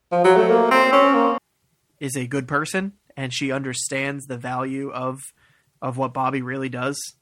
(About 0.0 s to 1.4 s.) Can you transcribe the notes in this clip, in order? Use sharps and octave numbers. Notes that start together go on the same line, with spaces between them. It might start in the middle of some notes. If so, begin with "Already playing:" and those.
F3
F#3
A3
A#3
C4
C#4
A#3